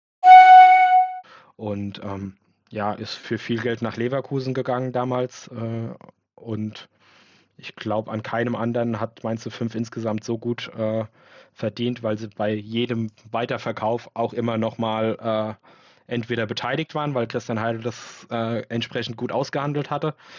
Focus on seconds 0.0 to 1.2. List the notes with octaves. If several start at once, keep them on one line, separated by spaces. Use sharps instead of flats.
F#5